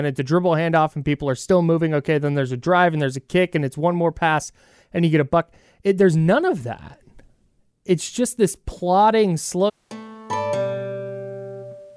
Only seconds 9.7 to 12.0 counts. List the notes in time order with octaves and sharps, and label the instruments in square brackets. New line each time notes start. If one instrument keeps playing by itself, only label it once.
[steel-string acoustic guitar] A3
[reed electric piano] G#2 A5 B5 [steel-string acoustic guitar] A4 D5
[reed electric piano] B2 [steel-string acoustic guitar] G3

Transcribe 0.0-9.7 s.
then it's a dribble handoff and people are still moving. Okay, then there's a drive and there's a kick and it's one more pass and you get a buck. It, there's none of that. It's just this plodding, slow.